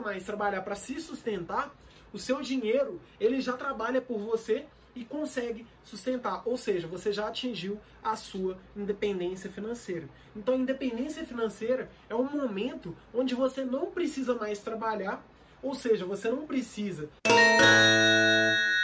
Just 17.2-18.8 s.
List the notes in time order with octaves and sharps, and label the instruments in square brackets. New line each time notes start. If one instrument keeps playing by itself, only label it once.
[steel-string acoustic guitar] A3 A#4 [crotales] E7
[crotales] A#6
[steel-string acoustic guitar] A2 G#5 [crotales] F#6 G#6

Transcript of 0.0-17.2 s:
mais trabalhar para se sustentar, o seu dinheiro ele já trabalha por você e consegue sustentar. Ou seja, você já atingiu a sua independência financeira. Então, independência financeira é um momento onde você não precisa mais trabalhar, ou seja, você não precisa